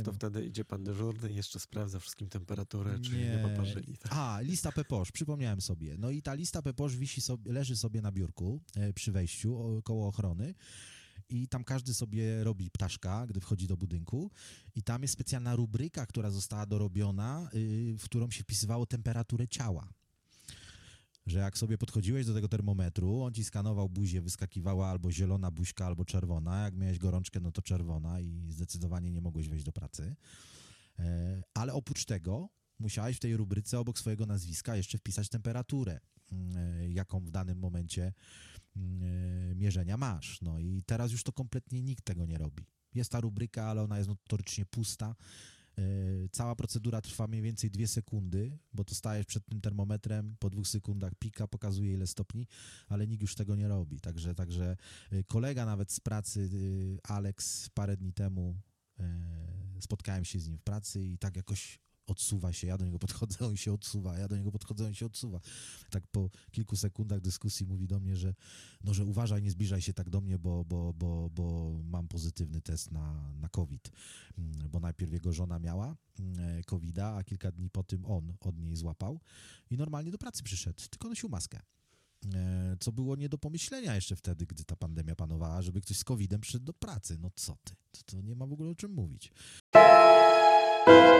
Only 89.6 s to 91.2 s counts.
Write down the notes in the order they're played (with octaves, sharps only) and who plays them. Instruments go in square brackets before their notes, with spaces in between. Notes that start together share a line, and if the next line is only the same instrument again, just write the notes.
[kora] F4 A4 A#4 [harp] E5 [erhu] G#5
[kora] E4 F5 [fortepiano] B4 [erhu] C5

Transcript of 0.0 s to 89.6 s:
to wtedy idzie pan dyżurny i jeszcze sprawdza wszystkim temperaturę, czy nie, nie poparzyli. Tak? A, lista Peposz, przypomniałem sobie. No i ta lista Peposz wisi sobie, leży sobie na biurku e, przy wejściu koło ochrony i tam każdy sobie robi ptaszka, gdy wchodzi do budynku i tam jest specjalna rubryka, która została dorobiona, y, w którą się wpisywało temperaturę ciała. Że jak sobie podchodziłeś do tego termometru, on ci skanował buzię, wyskakiwała albo zielona buźka, albo czerwona. Jak miałeś gorączkę, no to czerwona i zdecydowanie nie mogłeś wejść do pracy. E, Ale oprócz tego musiałeś w tej rubryce obok swojego nazwiska jeszcze wpisać temperaturę, mm, e, jaką w danym momencie mierzenia masz. No i teraz już to kompletnie nikt tego nie robi. Jest ta rubryka, ale ona jest notorycznie pusta. E, Cała procedura trwa mniej więcej dwie sekundy, bo to stajesz przed tym termometrem, po dwóch sekundach pika, pokazuje ile stopni, ale nikt już tego nie robi. Także, także e, kolega nawet z pracy, e, Alex, parę dni temu e, spotkałem się z nim w pracy i tak jakoś odsuwa się, ja do niego podchodzę, on się odsuwa, ja do niego podchodzę, on się odsuwa. Tak po kilku sekundach dyskusji mówi do mnie, że no, że uważaj, nie zbliżaj się tak do mnie, bo, bo, bo, bo mam pozytywny test na, na COVID. Mm, bo najpierw jego żona miała mm, COVID-a, a kilka dni po tym on od niej złapał i normalnie do pracy przyszedł, tylko nosił maskę. E, co było nie do pomyślenia jeszcze wtedy, gdy ta pandemia panowała, żeby ktoś z COVID-em przyszedł do pracy. No co ty? To, to nie ma w ogóle o czym mówić.